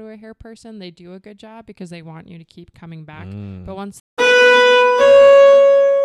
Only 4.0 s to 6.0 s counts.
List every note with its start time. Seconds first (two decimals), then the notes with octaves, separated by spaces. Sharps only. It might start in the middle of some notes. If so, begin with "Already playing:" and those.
4.19 B4
4.99 C#5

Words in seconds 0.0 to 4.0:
to a hair person, they do a good job because they want you to keep coming back. Mm. But once